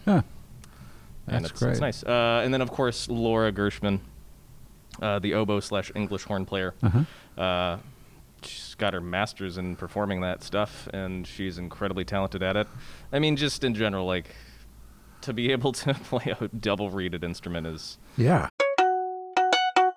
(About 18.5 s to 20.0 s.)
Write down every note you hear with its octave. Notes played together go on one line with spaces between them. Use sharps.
C#5
F#4
F#4
F#5
F#4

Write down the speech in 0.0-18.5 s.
Huh. and That's it's, great. it's nice. Uh, and then of course Laura Gershman, uh, the oboe slash English horn player. Uh-huh. Uh, got her master's in performing that stuff, and she's incredibly talented at it. I mean, just in general, like to be able to play a double reeded instrument is Yeah.